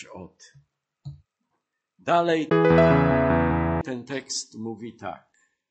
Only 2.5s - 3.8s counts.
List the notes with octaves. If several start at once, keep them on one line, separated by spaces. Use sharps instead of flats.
E3 G#4
B4
E2
E5
C#3
E2
E2
E2